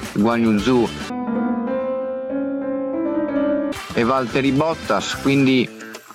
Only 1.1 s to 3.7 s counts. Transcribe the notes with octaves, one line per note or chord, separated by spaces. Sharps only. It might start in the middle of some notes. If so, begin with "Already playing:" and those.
Already playing: B3
A#3
B3
C4
C#4
C4
E4
D4
D#4
C#4
D4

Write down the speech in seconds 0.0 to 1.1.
Guan Yu